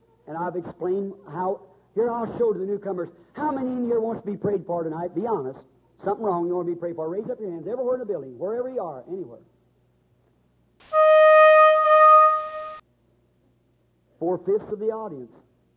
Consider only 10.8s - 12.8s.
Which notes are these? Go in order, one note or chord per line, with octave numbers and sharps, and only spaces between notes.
D#5
D#5